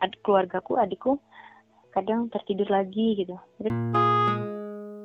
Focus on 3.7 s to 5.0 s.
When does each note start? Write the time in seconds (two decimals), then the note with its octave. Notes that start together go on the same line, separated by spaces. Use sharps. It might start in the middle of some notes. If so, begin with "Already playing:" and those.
Already playing: A#2
3.94 F4 G#4
4.27 G#3